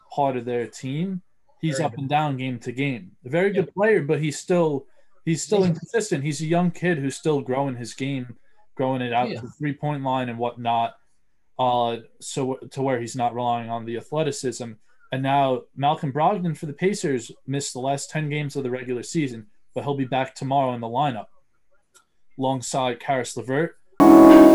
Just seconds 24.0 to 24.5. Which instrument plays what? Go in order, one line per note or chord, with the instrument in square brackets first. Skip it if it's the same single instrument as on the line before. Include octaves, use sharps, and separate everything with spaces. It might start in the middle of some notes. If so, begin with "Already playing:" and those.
Already playing: [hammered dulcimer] E3 G#3 C#4 F#4 [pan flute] D4
[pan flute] D#4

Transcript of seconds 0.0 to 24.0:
part of their team. He's up and down game to game. A very good player, but he's still he's still inconsistent. He's a young kid who's still growing his game, growing it out Yeah. to three point line and whatnot uh, so to where he's not relying on the athleticism. And now Malcolm Brogdon for the Pacers missed the last ten games of the regular season, but he'll be back tomorrow in the lineup. alongside Caris LeVert,